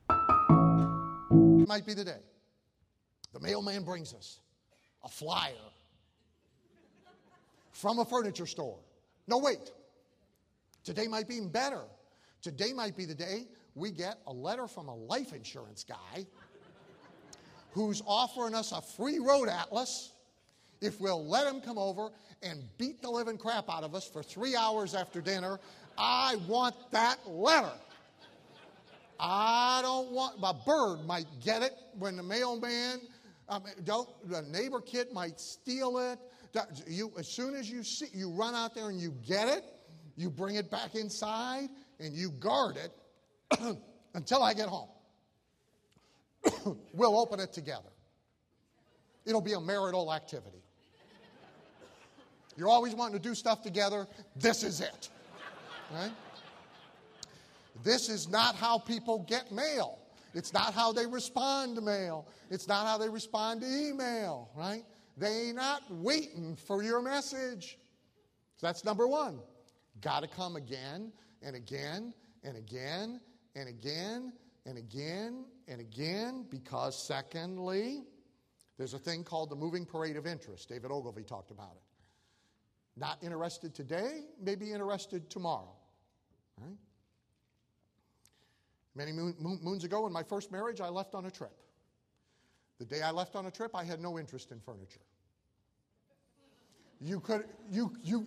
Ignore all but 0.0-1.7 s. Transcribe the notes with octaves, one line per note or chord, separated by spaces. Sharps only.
E6
D#6
A1 A2 E3 C#6
A1 A2 E3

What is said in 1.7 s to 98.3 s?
might be the day. The mailman brings us a flyer from a furniture store. No, wait. Today might be even better. Today might be the day we get a letter from a life insurance guy who's offering us a free road atlas if we'll let him come over and beat the living crap out of us for three hours after dinner. I want that letter. I don't want, my bird might get it when the mailman, um, don't, the neighbor kid might steal it. You, as soon as you see, you run out there and you get it, you bring it back inside and you guard it until I get home. we'll open it together. It'll be a marital activity. You're always wanting to do stuff together. This is it. Right? This is not how people get mail. It's not how they respond to mail. It's not how they respond to email, right? They not waiting for your message. So that's number one. Got to come again and again and again and again and again and again because, secondly, there's a thing called the moving parade of interest. David Ogilvy talked about it. Not interested today, maybe interested tomorrow. Right? Many moon, moons ago, in my first marriage, I left on a trip. The day I left on a trip, I had no interest in furniture. You could, you, you,